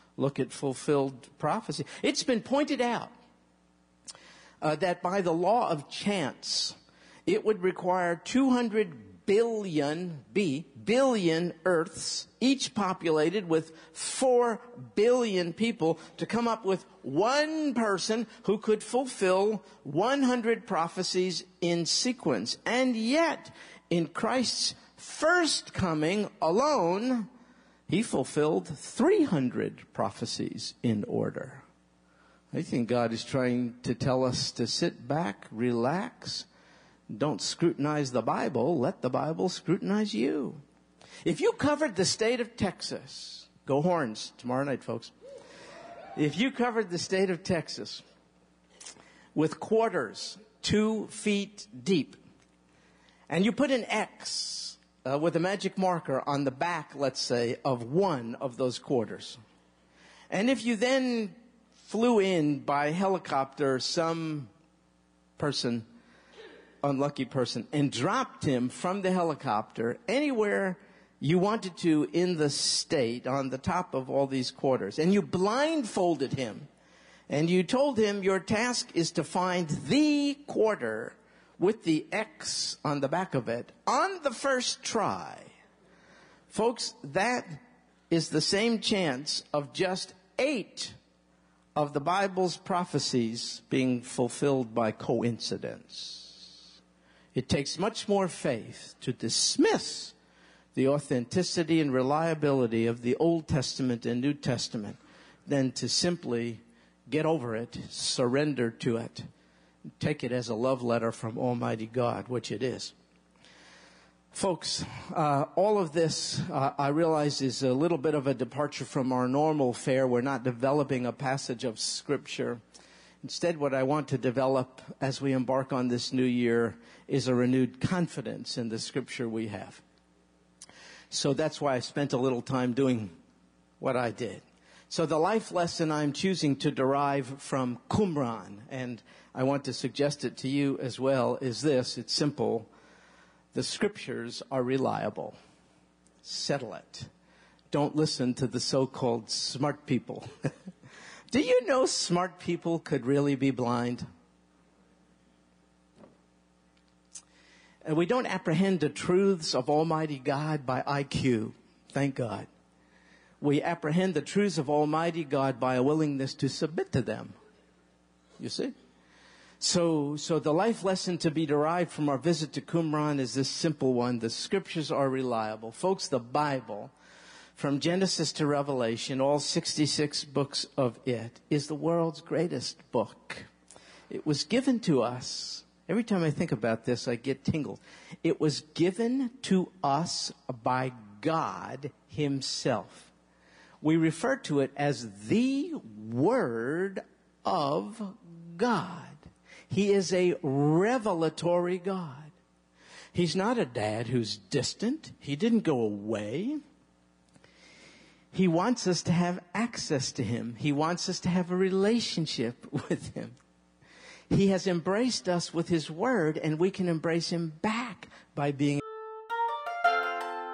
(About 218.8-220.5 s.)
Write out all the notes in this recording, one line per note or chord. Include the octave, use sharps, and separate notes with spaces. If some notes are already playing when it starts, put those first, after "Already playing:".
Already playing: A4
A#4
D5
F5
C4 F4 A4 F5
F5
A5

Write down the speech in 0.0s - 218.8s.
look at fulfilled prophecy. It's been pointed out uh, that by the law of chance, it would require 200 billion, B, billion Earths, each populated with 4 billion people to come up with one person who could fulfill 100 prophecies in sequence. And yet, in Christ's first coming alone, he fulfilled 300 prophecies in order. I think God is trying to tell us to sit back, relax, don't scrutinize the Bible, let the Bible scrutinize you. If you covered the state of Texas, go horns tomorrow night, folks. If you covered the state of Texas with quarters two feet deep, and you put an X uh, with a magic marker on the back, let's say, of one of those quarters, and if you then flew in by helicopter some person unlucky person and dropped him from the helicopter anywhere you wanted to in the state on the top of all these quarters. And you blindfolded him. And you told him your task is to find the quarter with the X on the back of it on the first try. Folks, that is the same chance of just eight of the Bible's prophecies being fulfilled by coincidence. It takes much more faith to dismiss the authenticity and reliability of the Old Testament and New Testament than to simply get over it, surrender to it, take it as a love letter from Almighty God, which it is. Folks, uh, all of this, uh, I realize, is a little bit of a departure from our normal fare. We're not developing a passage of Scripture. Instead, what I want to develop as we embark on this new year is a renewed confidence in the scripture we have. So that's why I spent a little time doing what I did. So the life lesson I'm choosing to derive from Qumran, and I want to suggest it to you as well, is this. It's simple. The scriptures are reliable. Settle it. Don't listen to the so-called smart people. Do you know smart people could really be blind? And we don't apprehend the truths of Almighty God by IQ. Thank God. We apprehend the truths of Almighty God by a willingness to submit to them. You see? So, so the life lesson to be derived from our visit to Qumran is this simple one. The scriptures are reliable. Folks, the Bible from Genesis to Revelation, all 66 books of it, is the world's greatest book. It was given to us. Every time I think about this, I get tingled. It was given to us by God Himself. We refer to it as the Word of God. He is a revelatory God. He's not a dad who's distant. He didn't go away. He wants us to have access to Him. He wants us to have a relationship with Him. He has embraced us with His Word and we can embrace Him back by being